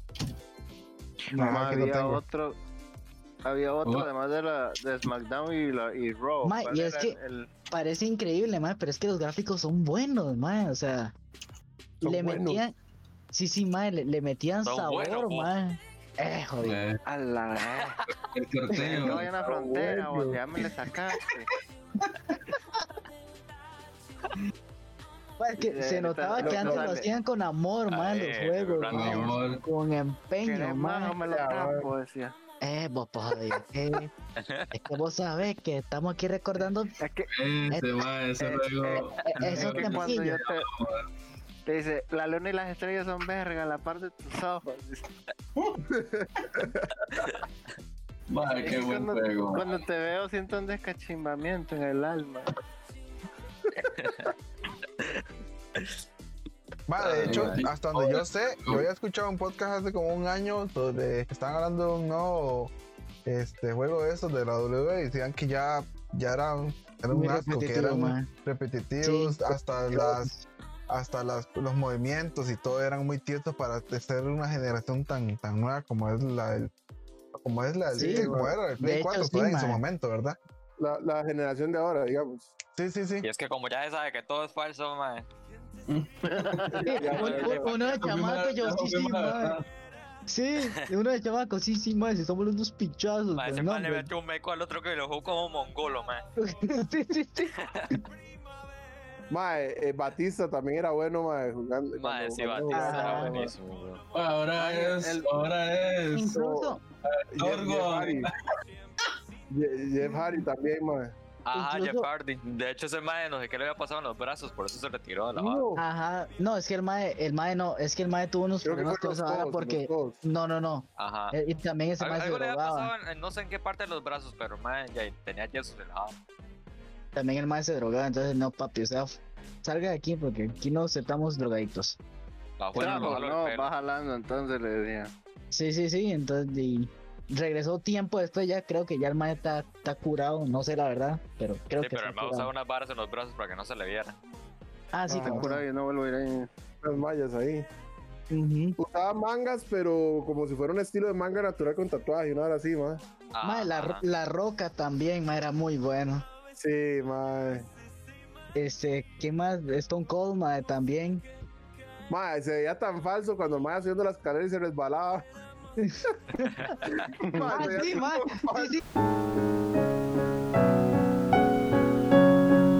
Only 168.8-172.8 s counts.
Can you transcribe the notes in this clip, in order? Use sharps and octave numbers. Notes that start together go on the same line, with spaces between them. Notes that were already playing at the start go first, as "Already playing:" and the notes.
A2 G#3 D#4 A5
A2 G#3 D#4
C#3 G#3 C#4 D#5
C#3 G#3 C#4
B2 F#3 C#4 E5
B2 F#3 C#4
B2 G#3 C#4 F#5
B2 G#3 C#4
C#3 F#3 C#4 C#5
C#3 F#3 C#4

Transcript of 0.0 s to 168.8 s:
No, Ma, lo había tengo. otro. Había otro, Oh. además de la de SmackDown y, la, y Raw. Ma, ¿Cuál y es que- el- Parece increíble, man, pero es que los gráficos son buenos, man. O sea, Son le buenos. metían. Sí, sí, man, le, le metían Son sabor, buenos, man. Eh, joder. Eh, A la el sorteo. No vayan a la frontera, bueno. vos, ya me le sacaste. Man, es que Eh, se notaba que antes lo hacían con amor, man, los eh, juegos, Orton. con empeño, ¿Querés más o man. me lo Ya, tapo? Decía. Eh, vos, pues, eh, es que vos sabés que estamos aquí recordando Es que, Ese, ma, ese Eh, juego. eh, es que cuando yo te, te dice, la luna y las estrellas son verga, la parte de tus ojos. Dice, Ma, qué buen cuando, juego. cuando te veo siento un descachimbamiento en el alma. Ma, de hecho, hasta donde yo sé, yo había escuchado un podcast hace como un año donde estaban hablando de un nuevo este, juego de esos de la W y decían que ya, ya era, era Muy un asco, que eran man. repetitivos, Sí. hasta las hasta las, los movimientos y todo eran muy tiesos para ser una generación tan, tan nueva como es la del como es la del Sí, sí, como era el Play de hecho, 4 sí, en su momento, ¿verdad? La, la generación de ahora, digamos. Sí, sí, sí. Y es que como ya se sabe que todo es falso, ma. Sí, un- un- uno de chamaco, yo sí, sí, man. Sí, uno de chamaco, sí, sí, man, si estamos unos pichazos. Ma, pues, ese man le metió un meco al otro que lo jugó como mongolo, ma. sí, sí, sí. Mae, eh, Batista también era bueno, mae, jugando. Madre, cuando- sí, Batista jugaba. era buenísimo, weón. Ahora es, el- ahora es. Incluso, Torgo. Jeff Hardy. Je- Jeff Hardy también, mae. Ajá, Incluso- Jeff Hardy. De hecho, ese mae no sé qué le había pasado en los brazos, por eso se retiró de la banda. No, ajá, no, es que el mae, el mae no, es que el mae tuvo unos creo problemas con los esa vara porque, no, no, no, Ajá. eh, y también ese mae se le había drogaba, pasado, en- en no sé en qué parte de los brazos, pero mae, ya tenía yesos en la también el mae se drogaba, entonces no, papi, o sea, salga de aquí porque aquí no aceptamos drogadictos. Jaló no, pelo. va jalando, entonces le decía. Sí, sí, sí, entonces y regresó tiempo después ya creo que ya el mae está, está curado, no sé la verdad, pero creo Sí, que pero está el mae usaba curado. unas varas en los brazos para que no se le viera. Ah, sí, Ah, cabal. Por ahí no vuelvo a ir ahí. Las mallas ahí. Usaba mangas, pero como si fuera un estilo de manga natural con tatuaje, una hora así, mae. Mae, la, la roca también, mae, era muy bueno. Sí, mae. Este, ¿qué más? Stone Cold, mae, también. Mae, se veía tan falso cuando el mae subiendo las escaleras y se resbalaba. Ah, sí, falso sí, sí.